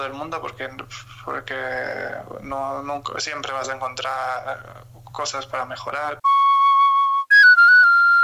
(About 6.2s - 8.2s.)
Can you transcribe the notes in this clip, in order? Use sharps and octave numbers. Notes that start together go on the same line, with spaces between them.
C#6
G#6
F#6
F6
F#6
F6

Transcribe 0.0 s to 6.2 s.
del mundo porque, porque no, nunca, siempre vas a encontrar cosas para mejorar,